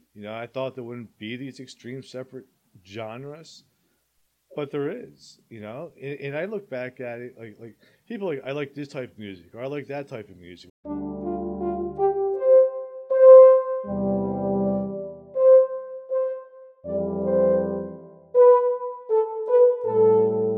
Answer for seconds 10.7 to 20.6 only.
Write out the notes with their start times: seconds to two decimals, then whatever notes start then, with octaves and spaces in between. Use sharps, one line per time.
10.86 D2 D3 G3 D4
11.24 F4
11.61 F4
11.98 G4
12.36 C5
13.11 C5
13.86 E2 C3 G3
14.60 D5
15.36 C5
16.10 C5
16.85 F2 E3 G3 D5
17.24 C5
18.35 B4
19.10 A4
19.48 B4
19.85 A2 G3 A4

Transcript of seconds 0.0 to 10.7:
You know, I thought there wouldn't be these extreme separate genres but there is, you know. And, and I look back at it like like people like I like this type of music, or I like that type of music,